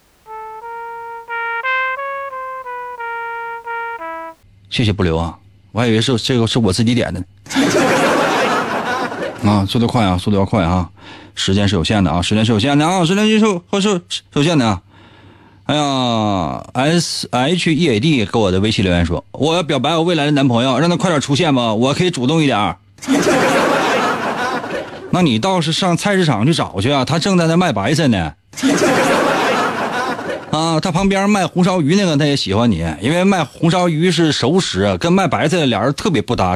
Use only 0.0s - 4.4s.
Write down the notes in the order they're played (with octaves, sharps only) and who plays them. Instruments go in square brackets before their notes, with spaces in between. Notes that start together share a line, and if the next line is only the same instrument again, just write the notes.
[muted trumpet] A4
A#4
A#4
C5
C#5
C5
B4
A#4
A#4
E4